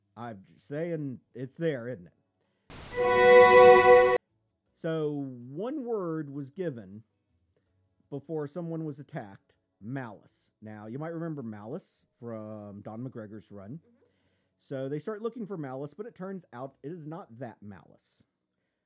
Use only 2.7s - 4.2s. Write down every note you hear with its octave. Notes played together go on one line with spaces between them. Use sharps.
F#4 B4